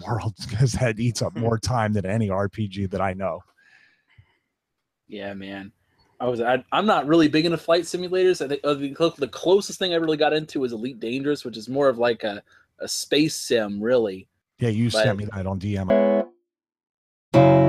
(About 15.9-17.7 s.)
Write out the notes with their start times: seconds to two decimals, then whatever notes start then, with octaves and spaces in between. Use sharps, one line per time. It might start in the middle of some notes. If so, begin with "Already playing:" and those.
Already playing: G#3 B3 E4 C#5
17.34 F#2 C#3 F#3 E4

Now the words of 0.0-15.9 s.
world because that eats up more time than any RPG that I know. Yeah, man. I was I, am not really big into flight simulators. I think uh, the, the closest thing I really got into was Elite Dangerous, which is more of like a, a space sim, really. Yeah, you but, sent me that on DM.